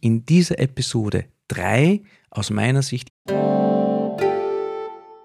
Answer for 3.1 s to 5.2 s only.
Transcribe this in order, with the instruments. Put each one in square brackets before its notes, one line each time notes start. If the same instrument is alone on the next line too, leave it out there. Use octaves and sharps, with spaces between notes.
[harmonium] D3 A3 C4 [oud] G3
[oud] F4 G4 [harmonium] A4